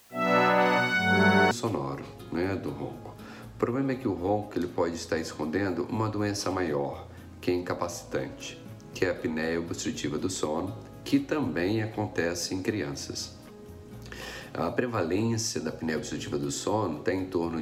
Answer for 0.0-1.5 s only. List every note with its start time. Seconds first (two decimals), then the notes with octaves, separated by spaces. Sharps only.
0.12 B2 F#3 B3 D4 E5
0.52 F#5
0.93 G2 F#3 A3